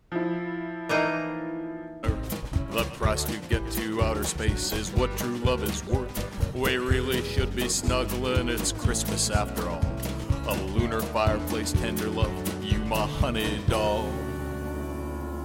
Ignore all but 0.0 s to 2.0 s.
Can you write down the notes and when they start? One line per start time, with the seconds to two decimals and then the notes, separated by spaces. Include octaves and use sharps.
0.12 F3 E4
0.89 E3 A#3 D#4